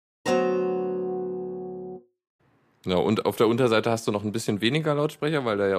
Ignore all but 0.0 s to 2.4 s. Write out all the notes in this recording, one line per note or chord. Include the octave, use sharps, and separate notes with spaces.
D2 D#3 F#3 B3 C5 A#5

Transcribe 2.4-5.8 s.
Ja, und auf der Unterseite hast du noch ein bisschen weniger Lautsprecher, weil da ja